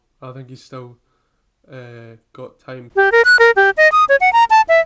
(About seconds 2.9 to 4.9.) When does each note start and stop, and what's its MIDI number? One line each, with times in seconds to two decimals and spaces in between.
2.96 3.12 67
3.12 3.22 70
3.25 3.36 90
3.39 3.51 70
3.56 3.70 67
3.77 3.90 75
3.92 4.04 87
4.09 4.16 73
4.21 4.32 78
4.33 4.44 82
4.50 4.61 81
4.69 4.80 76